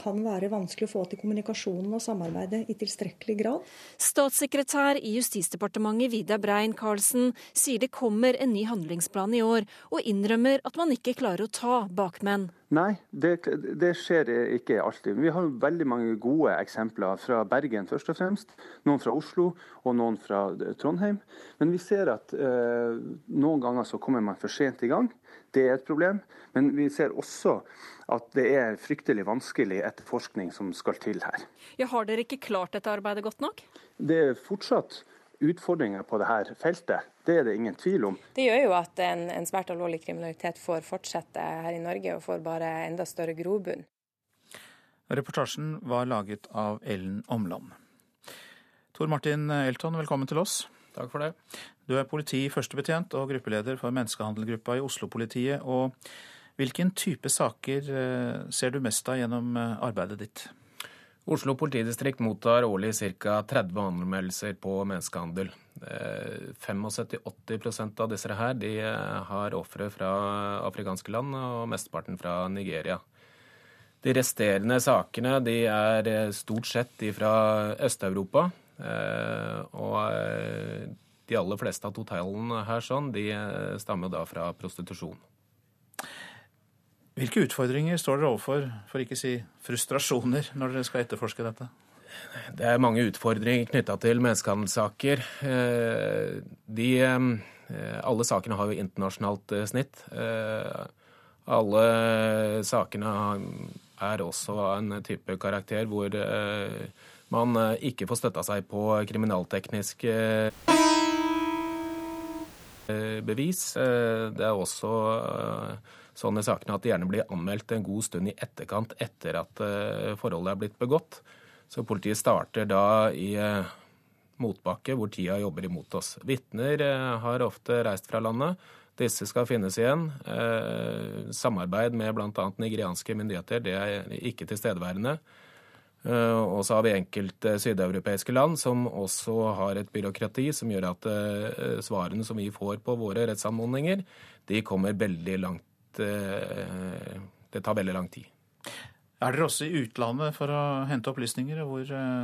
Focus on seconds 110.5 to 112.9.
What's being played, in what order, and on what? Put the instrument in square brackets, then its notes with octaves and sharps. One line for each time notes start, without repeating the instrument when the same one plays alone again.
[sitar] D#4 E4